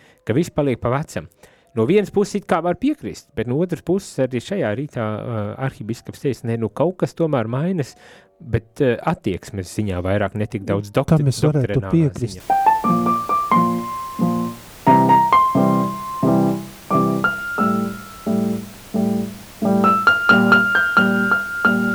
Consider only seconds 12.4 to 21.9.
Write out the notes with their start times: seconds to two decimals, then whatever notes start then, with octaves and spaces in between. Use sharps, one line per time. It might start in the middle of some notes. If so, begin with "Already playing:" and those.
12.50 G5
12.66 A5
12.84 A#2 F3 D6
13.06 D6
13.29 D6
13.51 A#2 F3 C6
14.19 A#2 F3
14.87 C3 E3 G3 A#5
15.09 A#5
15.33 C6
15.55 C3 E3 G3
16.23 C3 E3 G3
16.91 C3 E3 G3 D6
17.24 F6
17.58 A2 G3 E6
18.26 A2 G3
18.94 A2 G3
19.62 A2 G3
19.84 E6
20.07 F6
20.29 A#2 G3 F6
20.52 F6
20.75 G6
20.97 A#2 G3 F6
21.31 F6
21.65 A#2 G3 F6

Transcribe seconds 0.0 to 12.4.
Ka viss paliek pa vecam. No vienas puses it kā var piekrist, bet no otras puses arī šajā rītā uh, arhibiskaps teica, ne, nu kaut kas tomēr mainas, bet uh, attieksmes ziņā vairāk netik daudz doktri, Tam es varētu piekrist,